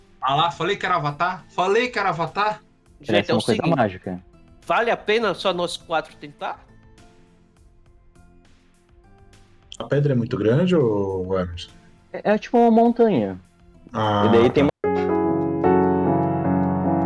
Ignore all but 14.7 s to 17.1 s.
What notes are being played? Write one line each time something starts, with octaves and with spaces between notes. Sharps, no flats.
F#2 G#4
F#4
E4 G#4
C#3 E3
F#2 F#4 A4
C#3 E3
F#2
C#3 E3